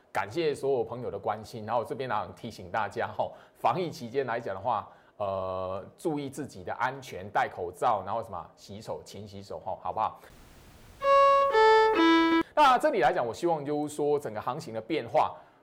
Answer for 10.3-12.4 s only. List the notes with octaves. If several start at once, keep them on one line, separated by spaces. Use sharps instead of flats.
C#5
A4
E4